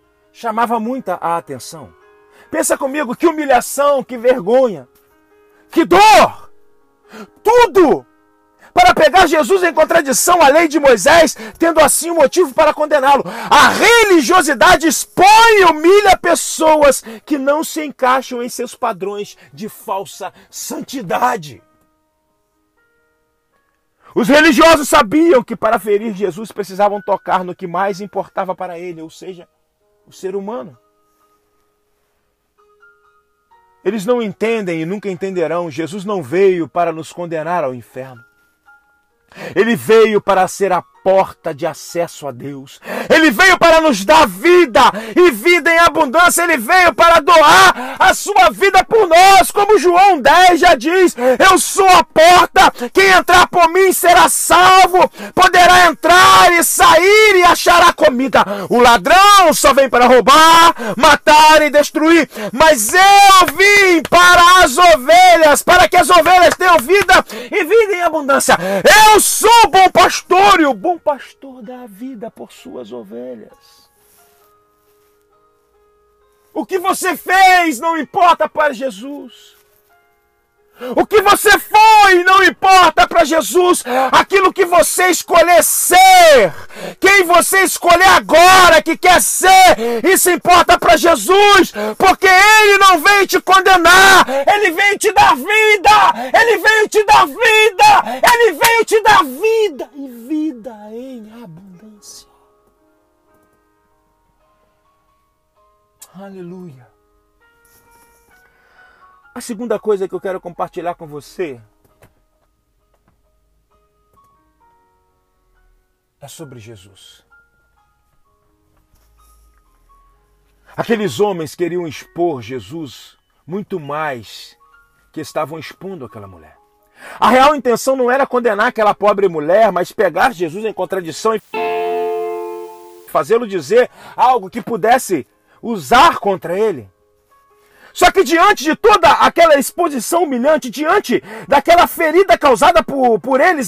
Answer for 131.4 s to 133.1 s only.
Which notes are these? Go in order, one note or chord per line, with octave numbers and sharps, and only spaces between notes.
F4 A4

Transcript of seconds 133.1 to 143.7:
fazê-lo dizer algo que pudesse usar contra ele. Só que diante de toda aquela exposição humilhante, diante daquela ferida causada por, por eles